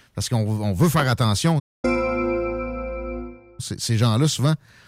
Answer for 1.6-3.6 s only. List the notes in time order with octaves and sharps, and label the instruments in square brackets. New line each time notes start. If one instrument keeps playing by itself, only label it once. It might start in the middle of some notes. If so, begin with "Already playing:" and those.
[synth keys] A1 B3 F4 C5 E6 D7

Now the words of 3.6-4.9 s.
Ces gens-là, souvent,